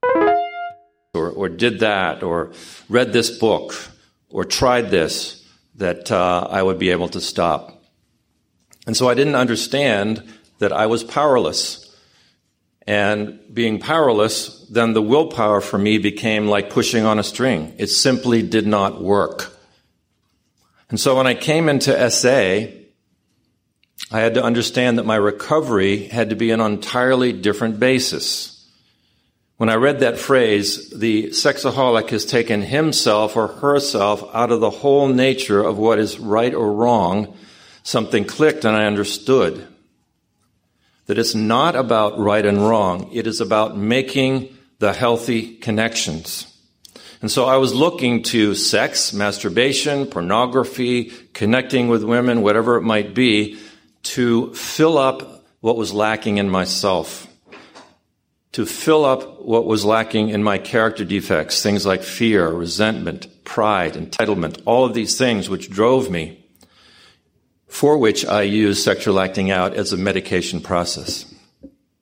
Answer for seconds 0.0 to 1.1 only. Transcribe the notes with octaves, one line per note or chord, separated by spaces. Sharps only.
B4
C5
E4
G#4
F5